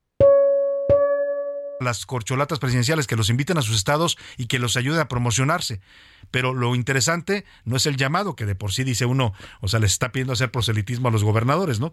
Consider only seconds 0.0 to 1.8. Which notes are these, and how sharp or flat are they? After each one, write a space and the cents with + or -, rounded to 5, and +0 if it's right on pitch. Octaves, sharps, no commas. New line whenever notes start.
C#5 +10
C#5 +45